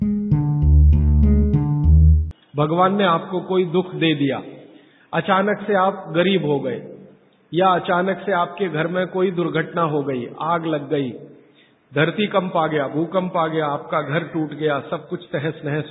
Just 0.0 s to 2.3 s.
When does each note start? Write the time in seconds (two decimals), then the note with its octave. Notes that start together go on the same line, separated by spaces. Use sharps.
0.02 G#3
0.31 D3
0.62 D2
0.93 D2
1.23 G#3
1.53 D3
1.84 D#2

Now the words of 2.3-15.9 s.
भगवान ने आपको कोई दुख दे दिया। अचानक से आप गरीब हो गए, या अचानक से आपके घर में कोई दुर्घटना हो गई, आग लग गई धरती कंप आ गया, भूकंप आ गया, आपका घर टूट गया, सब कुछ तहस नहस